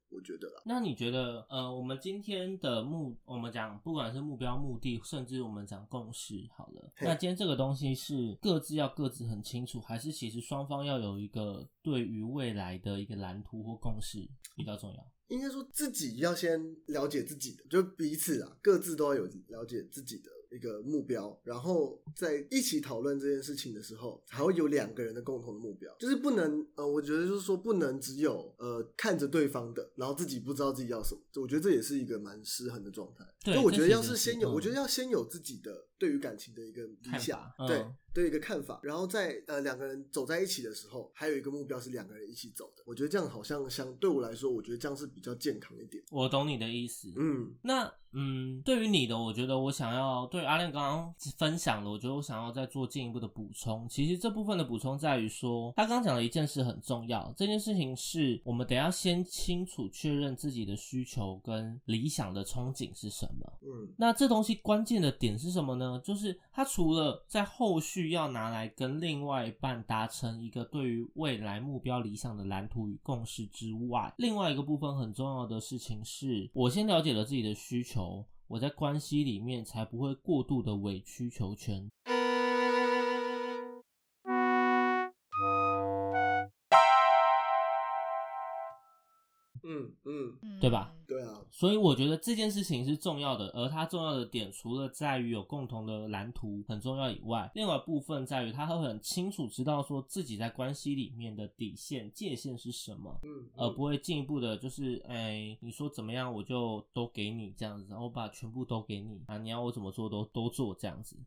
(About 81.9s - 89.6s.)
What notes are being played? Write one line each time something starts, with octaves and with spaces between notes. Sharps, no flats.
B3 A#4
B3 F#4
G2 D#6
F#5
E5 F#5 G5 A#5 C6 E6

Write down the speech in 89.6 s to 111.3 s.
嗯嗯，嗯对吧？对啊，所以我觉得这件事情是重要的，而它重要的点除了在于有共同的蓝图很重要以外，另外一部分在于他会很清楚知道说自己在关系里面的底线界限是什么，嗯，而不会进一步的就是，哎，你说怎么样我就都给你这样子，然后我把全部都给你啊，你要我怎么做都都做这样子。